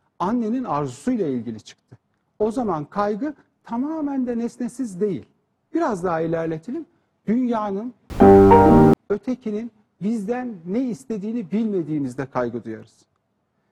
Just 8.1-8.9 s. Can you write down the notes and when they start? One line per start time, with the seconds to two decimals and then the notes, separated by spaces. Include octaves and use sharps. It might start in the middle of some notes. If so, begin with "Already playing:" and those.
8.20 G2 G4 G5
8.51 A#4 A#5
8.66 D#3 A#3